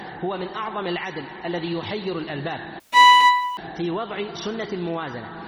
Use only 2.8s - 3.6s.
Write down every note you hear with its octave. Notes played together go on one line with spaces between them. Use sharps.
B5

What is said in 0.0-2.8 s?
هو من أعظم العدل الذي يحير الألباب